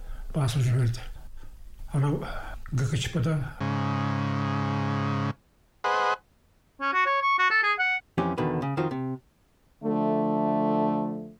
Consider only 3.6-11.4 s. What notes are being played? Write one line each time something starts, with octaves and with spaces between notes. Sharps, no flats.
G#2 C#3
G#4 B4 C5 D#5 F#5
C#4
F#4
C#5
C#6
F#4
A4
G#4
F#5
F2 E3 C#4 G4
E2 B2 D3 D#3 B4
C#3
F2 D#3 F4 F#4 C5
C3
D3 F3 A3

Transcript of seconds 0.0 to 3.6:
басып жіберді анау гкчп да